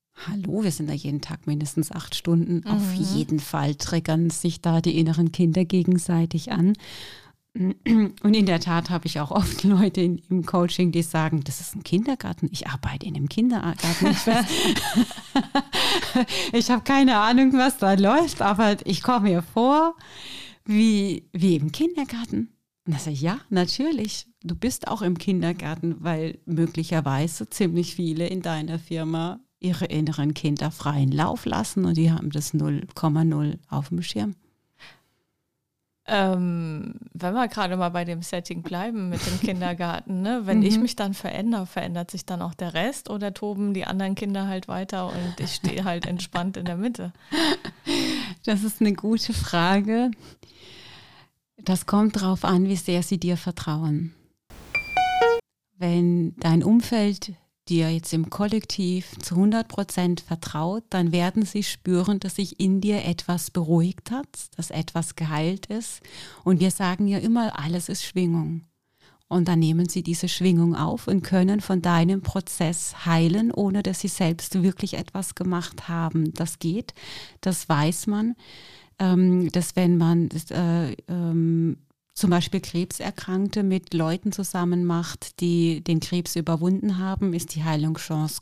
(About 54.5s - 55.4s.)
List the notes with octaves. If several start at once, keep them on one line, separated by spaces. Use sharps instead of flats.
D7
F#5
A#4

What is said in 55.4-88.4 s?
Wenn dein Umfeld dir jetzt im Kollektiv zu 100 Prozent vertraut, dann werden sie spüren, dass sich in dir etwas beruhigt hat, dass etwas geheilt ist. Und wir sagen ja immer, alles ist Schwingung. Und dann nehmen sie diese Schwingung auf und können von deinem Prozess heilen, ohne dass sie selbst wirklich etwas gemacht haben. Das geht, das weiß man, ähm, dass wenn man äh, ähm, zum Beispiel Krebserkrankte mit Leuten zusammen macht, die den Krebs überwunden haben, ist die Heilungschance